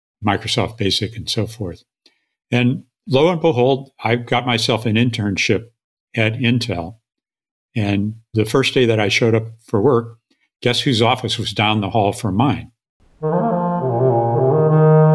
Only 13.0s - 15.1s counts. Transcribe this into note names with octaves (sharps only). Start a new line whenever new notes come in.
D#3
F3
A#3
F3
C3
A#2
C3
A#2
D#3
C3
D#3
D#3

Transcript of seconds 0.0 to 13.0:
Microsoft Basic and so forth. And lo and behold, I got myself an internship at Intel. And the first day that I showed up for work, guess whose office was down the hall from mine?